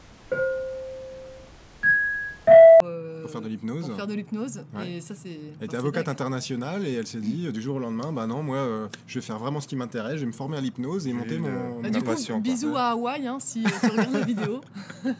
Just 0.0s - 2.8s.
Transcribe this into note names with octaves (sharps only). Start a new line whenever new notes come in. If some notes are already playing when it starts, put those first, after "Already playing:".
C5
G#6
E5 F5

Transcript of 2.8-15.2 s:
euh, Pour faire de l'hypnose. pour faire de l'hypnose. Ouais. Et ça, c'est. Elle était avocate internationale et elle s'est dit du jour au lendemain, bah non, moi, euh, je vais faire vraiment ce qui m'intéresse, je vais me former à l'hypnose et monter mon. Bah, Ma du coup, bisous Ouais. à Hawaï hein, si tu regardes la vidéo.